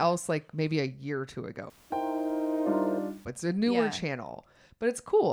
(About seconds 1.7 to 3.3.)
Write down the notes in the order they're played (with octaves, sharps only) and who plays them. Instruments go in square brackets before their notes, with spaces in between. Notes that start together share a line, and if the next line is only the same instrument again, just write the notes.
[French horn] D#4 [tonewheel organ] E4 A#4 C5 [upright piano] G5
[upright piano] G3 D4 F4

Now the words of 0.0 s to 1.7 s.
else like maybe a year or two ago.